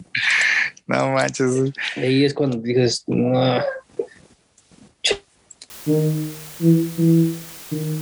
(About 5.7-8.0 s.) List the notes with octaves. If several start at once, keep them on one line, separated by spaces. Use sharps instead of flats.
D#3
E3
E3
D#3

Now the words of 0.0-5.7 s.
no manches. Ahí es cuando dices, no.